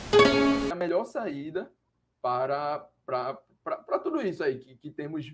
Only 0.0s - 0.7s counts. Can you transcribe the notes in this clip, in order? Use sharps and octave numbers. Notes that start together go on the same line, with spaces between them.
G#4
C#5
C#4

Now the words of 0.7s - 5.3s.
a melhor saída para, para, para, tudo isso aí que, que temos